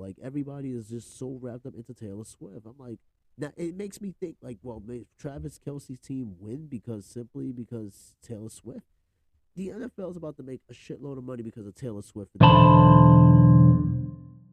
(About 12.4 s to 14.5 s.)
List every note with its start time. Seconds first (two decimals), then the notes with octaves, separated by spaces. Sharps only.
12.41 B1 E2 D3 C5 A5 B5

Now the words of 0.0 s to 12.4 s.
Like everybody is just so wrapped up into Taylor Swift. I'm like, now it makes me think like, well, may Travis Kelce's team win because simply because Taylor Swift. The NFL is about to make a shitload of money because of Taylor Swift in